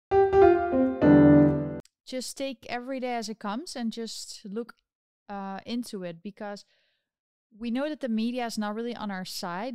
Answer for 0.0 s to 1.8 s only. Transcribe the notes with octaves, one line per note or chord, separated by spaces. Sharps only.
G4
G4
F4
C4
E2 D3 G3 D4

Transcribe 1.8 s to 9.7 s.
just take every day as it comes and just look uh, into it because we know that the media is not really on our side.